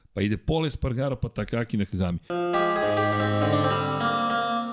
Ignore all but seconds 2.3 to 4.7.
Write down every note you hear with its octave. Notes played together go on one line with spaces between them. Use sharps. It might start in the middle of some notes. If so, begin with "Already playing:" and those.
Already playing: F3
G#3 G4
G#4
G#2
G4
G#2
C4
D3 C4
D4
C4
G3
A#3
A#3